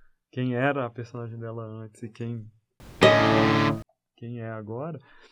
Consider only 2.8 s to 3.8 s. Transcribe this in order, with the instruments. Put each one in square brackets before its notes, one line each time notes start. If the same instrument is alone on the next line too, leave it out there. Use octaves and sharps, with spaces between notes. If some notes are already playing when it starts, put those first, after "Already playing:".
[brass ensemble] A2 [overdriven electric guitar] D3 C#4 [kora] D#5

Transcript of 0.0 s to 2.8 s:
quem era a personagem dela antes e quem,